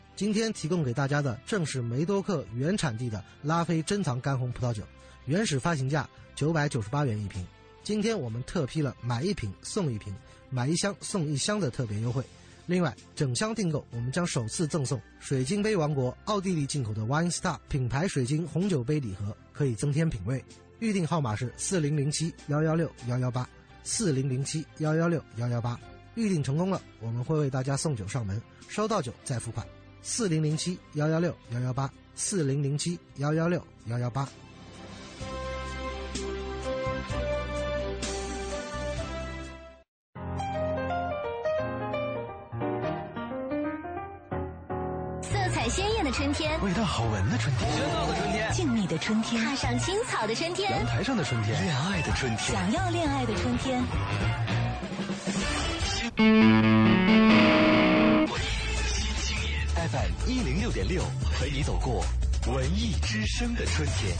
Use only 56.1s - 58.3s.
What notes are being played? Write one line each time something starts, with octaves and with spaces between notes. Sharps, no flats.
A3
A2
A2
F#3
A3
A2 B3 D#4
A2
F#3
A3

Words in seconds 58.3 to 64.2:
FM 一零六点六，陪你走过文艺之声的春天。